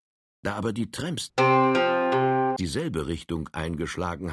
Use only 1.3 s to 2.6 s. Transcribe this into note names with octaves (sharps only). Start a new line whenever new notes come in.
C3 C4
F3
C3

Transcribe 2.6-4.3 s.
dieselbe Richtung eingeschlagen